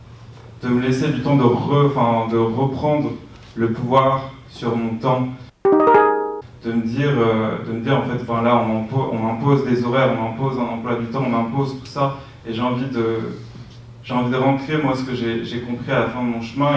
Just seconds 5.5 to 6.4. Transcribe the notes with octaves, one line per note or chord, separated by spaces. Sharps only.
G4
D#4
D#5
A#4
G#4